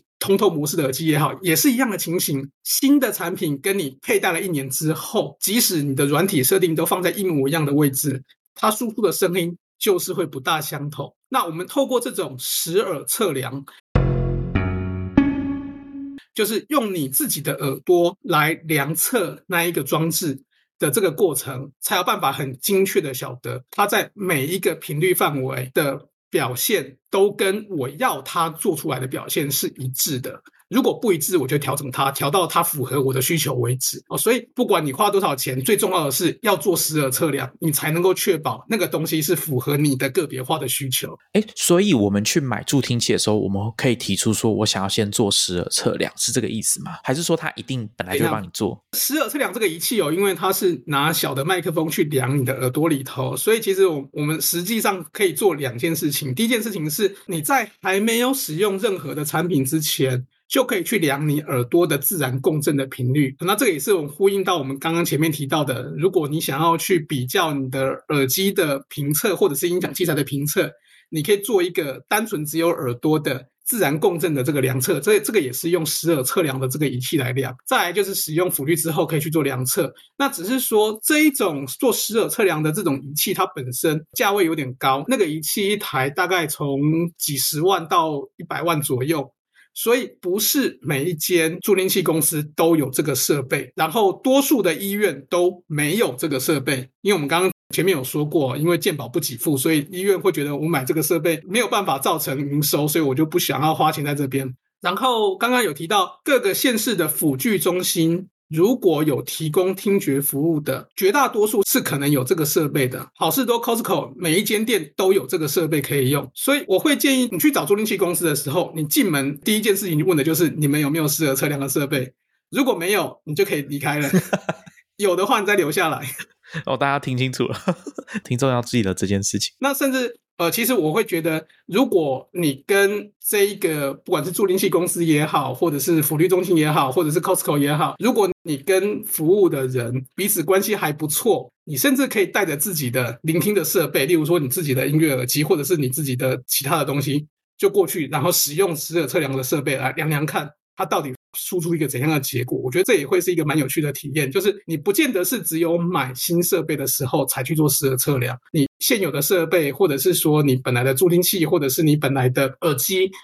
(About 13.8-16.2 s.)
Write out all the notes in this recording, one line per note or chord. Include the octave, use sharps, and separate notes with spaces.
F1
F#2
C#4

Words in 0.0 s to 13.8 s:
通透模式的耳机也好，也是一样的情形。新的产品跟你佩戴了一年之后，即使你的软体设定都放在一模一样的位置，它输出的声音就是会不大相同。那我们透过这种实耳测量，